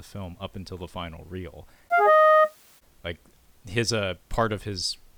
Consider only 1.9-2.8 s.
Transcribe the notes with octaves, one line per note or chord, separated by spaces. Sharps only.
F5
G#4
D#5